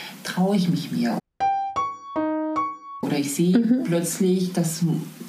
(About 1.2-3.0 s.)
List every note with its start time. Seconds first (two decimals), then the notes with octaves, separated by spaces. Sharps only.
1.40 G5
1.76 C#6
2.16 D#4
2.56 C#6